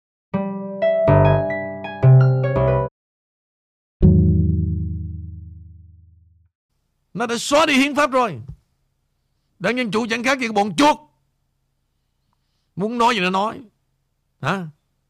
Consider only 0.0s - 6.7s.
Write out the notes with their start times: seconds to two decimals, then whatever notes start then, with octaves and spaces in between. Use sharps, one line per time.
0.34 G3
0.82 E5
1.07 G1
1.25 G#5
1.50 B6
1.84 G#5
2.02 C3
2.20 F6
2.43 C#5
2.56 C2
2.67 B4
4.02 E2 G#2 D#3 F#3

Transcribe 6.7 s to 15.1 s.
Nó đã xóa đi hiến pháp rồi. Đảng Dân Chủ chẳng khác gì bọn chuột. Muốn nói gì nó nói. Hả?